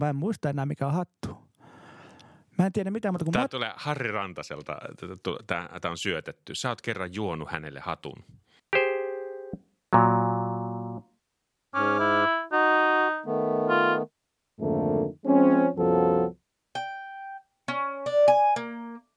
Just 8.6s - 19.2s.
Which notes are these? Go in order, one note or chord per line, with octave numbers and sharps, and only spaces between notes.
G4 G#4 C5
A#2 F#3
G#2 C#4 D6 F6
E4
D#4 F#4
D#3 A3 B3
F4
F2 G#2 D3 D#3 A3 A#3
F3 G#3 C4 C#4
C2 F#2 F3 F#3 B3 A4
G5
C#4
D4
G#5
A#3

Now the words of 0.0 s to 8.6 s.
Mä en muista enää, mikä on hattu. Mä en tiedä mitään, mutta kun Tämä mä... tulee Harri Rantaselta, tämä on syötetty. Sä oot kerran juonut hänelle hatun.